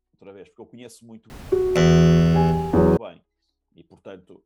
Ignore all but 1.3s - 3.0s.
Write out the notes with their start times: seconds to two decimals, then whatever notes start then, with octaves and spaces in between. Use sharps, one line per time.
1.52 F#4
1.76 E2
2.33 G4 G#5
2.73 E2 F#3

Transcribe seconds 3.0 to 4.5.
bem. E, portanto,